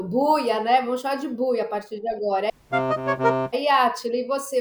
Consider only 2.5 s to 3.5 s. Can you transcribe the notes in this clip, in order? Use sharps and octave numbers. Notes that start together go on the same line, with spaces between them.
C3 F5
D#5
C3
C#5
C3
A#4